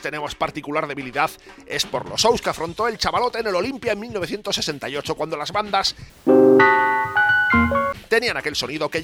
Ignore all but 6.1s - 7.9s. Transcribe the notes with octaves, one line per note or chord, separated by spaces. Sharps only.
C4 D#4 F#4 G4 C5
A5 C#6 D#6 F#6 A#6 B6
G#5 F#6
F#6
E2 A#3 C6 F6 C7
C#5 C#6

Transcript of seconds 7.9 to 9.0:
tenían aquel sonido que